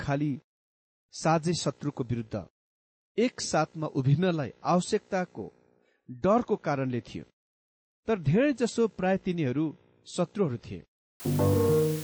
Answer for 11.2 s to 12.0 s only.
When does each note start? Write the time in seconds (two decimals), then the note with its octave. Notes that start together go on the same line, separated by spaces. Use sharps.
11.25 G1
11.39 G2
11.53 A#3
11.68 D#3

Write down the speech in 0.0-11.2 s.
खालि साझे शत्रुको विरुद्ध। एक साथमा उभिनलाई आवश्यकताको डरको कारणले थियो। तर धेरै जसो प्राय तिनीहरू शत्रुहरू थिए।